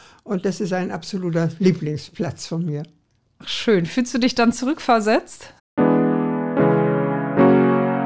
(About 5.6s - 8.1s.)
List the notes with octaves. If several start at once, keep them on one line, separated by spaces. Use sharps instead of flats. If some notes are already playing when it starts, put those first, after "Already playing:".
E3 G#3 B3 D4
C#3 E3 G#3 C#4
C#3 F#3 A#3 C#4 F#4